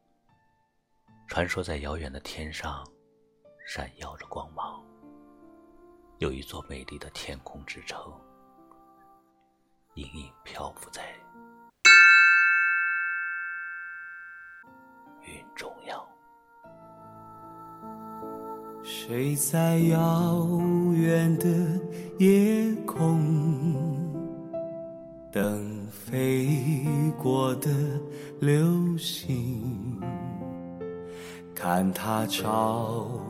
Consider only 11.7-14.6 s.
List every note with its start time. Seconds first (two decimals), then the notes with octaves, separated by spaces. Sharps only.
11.85 F6 G6 A6 C#7 E7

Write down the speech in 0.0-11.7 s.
传说在遥远的天上，闪耀着光芒，有一座美丽的天空之城，隐隐漂浮在